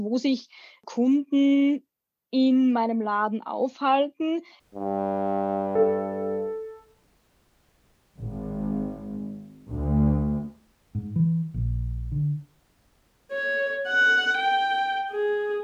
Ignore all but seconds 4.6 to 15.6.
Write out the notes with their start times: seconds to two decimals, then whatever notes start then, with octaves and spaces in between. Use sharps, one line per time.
4.75 G2
5.75 A4
8.18 G#1
9.71 D2
10.95 G#2
11.16 E3
11.54 A#1
12.12 D3
13.32 C#5
13.88 F#5
14.37 G5
15.11 G#4